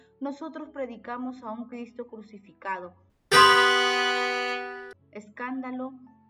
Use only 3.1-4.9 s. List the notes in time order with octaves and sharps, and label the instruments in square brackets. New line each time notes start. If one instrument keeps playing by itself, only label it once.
[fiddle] B3 [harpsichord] G4 B4 [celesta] C6 D#6 A6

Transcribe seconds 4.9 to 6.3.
escándalo